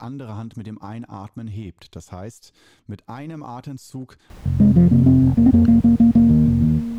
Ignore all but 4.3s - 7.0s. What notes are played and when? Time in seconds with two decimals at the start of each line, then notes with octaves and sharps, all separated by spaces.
4.45 F1
4.60 C3 G#3
4.75 F2 F3
4.91 C3 A#3
5.06 F1 C4
5.22 F1
5.37 F1 A#3
5.46 C4
5.52 F2 A#3
5.68 F1 A#3
5.84 F1 A#3
5.99 F1 A#3
6.15 F1 A#3
6.29 D#2
6.46 F1
6.61 D#2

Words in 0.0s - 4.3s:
andere Hand mit dem Einatmen hebt. Das heißt, mit einem Atemzug